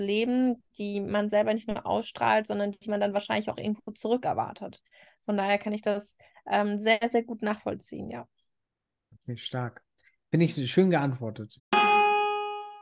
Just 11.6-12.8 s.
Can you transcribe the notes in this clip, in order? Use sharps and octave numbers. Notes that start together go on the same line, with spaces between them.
G#4